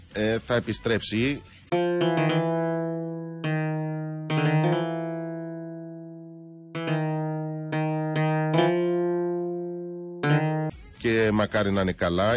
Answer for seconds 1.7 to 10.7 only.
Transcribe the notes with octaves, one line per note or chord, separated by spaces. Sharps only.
F3
E3
D#3
E3
D#3
D#3
D3
D#3
F3
E3
E3
D#3
D#3
D#3
E3 F3
D3
D#3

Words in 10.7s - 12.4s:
και μακάρι να είναι καλά.